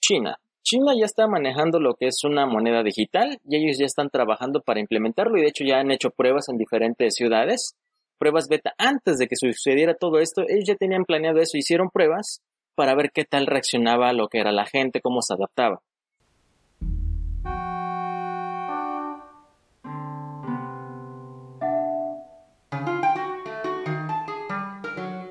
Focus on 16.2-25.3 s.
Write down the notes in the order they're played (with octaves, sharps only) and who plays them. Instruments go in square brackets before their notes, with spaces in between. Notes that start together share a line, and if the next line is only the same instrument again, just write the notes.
[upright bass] E1 D#2
[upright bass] F3 B3 [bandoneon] F#4 G5
[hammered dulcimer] D4
[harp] D3 C4
C3 B3
[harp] D4 [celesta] E5 F#5
[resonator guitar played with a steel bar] C#3
F4
G5
F#4
A3
F#4
D#3
A5
G#4
G3
A#4
F#3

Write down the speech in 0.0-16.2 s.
China. China ya está manejando lo que es una moneda digital y ellos ya están trabajando para implementarlo y de hecho ya han hecho pruebas en diferentes ciudades pruebas beta antes de que sucediera todo esto, ellos ya tenían planeado eso, hicieron pruebas para ver qué tal reaccionaba lo que era la gente, cómo se adaptaba.